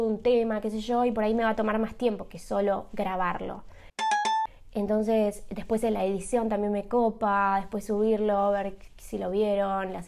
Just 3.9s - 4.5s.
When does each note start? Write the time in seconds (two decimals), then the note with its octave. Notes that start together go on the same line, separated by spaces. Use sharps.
3.99 A5
4.11 G#5
4.25 A5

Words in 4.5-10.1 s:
Entonces, después en la edición también me copa, después subirlo, ver si lo vieron, las